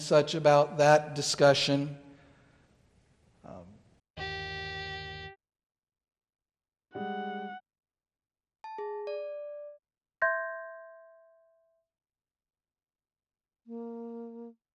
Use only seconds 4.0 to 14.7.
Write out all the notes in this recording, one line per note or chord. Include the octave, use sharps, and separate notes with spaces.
G1 D#2 G4
G3 G#3 F#5
A5
G#4
D5
E5 C6 G6 G#6 A#6
A#3